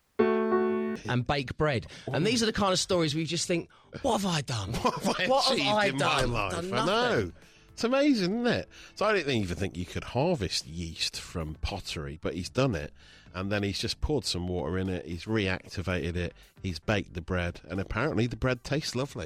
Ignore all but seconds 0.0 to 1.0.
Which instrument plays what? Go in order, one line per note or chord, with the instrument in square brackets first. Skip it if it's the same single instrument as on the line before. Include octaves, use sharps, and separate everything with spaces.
[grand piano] A3 [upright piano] F#4
[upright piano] F#4